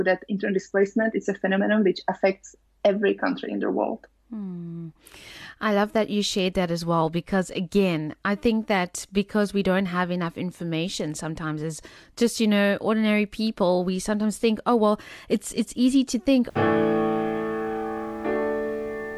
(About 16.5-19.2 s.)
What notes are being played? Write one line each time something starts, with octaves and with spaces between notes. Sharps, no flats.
A2 E3 A3 D4
A3 D4 F#4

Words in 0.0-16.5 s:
That internal displacement is a phenomenon which affects every country in the world. Hmm. I love that you shared that as well because again, I think that because we don't have enough information sometimes as just, you know, ordinary people, we sometimes think, oh well, it's it's easy to think,